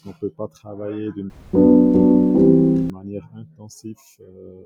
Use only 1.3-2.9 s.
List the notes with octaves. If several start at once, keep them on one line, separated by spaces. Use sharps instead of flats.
F#3 B3 D4
F#3 B3 D4
E3 G3 C4